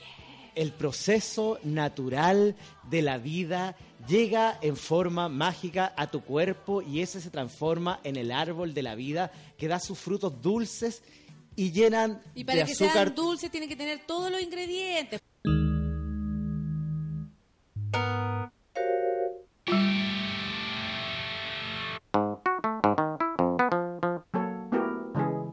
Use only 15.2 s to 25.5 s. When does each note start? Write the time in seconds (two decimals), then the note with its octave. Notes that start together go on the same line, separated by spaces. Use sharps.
15.45 D2 D#3 G#3
17.76 G#2
17.94 B3 A#4
18.75 F#4 G4 A#4 C5 C#5 F5
19.68 G3 A3 F4 G4
22.14 G#2
22.46 F#4
22.64 A3
22.84 G#2
22.98 D#3
23.20 E4
23.39 F2
23.59 B3
23.72 F3
24.03 F3
24.34 F#3 A#3 A4 C#5
24.72 A3 B3 E4 F#4 G4 A#4
25.15 C#3 E3 G#3 E4 G#4